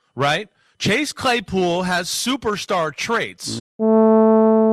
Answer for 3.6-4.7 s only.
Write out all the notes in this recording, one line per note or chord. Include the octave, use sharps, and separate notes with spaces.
A3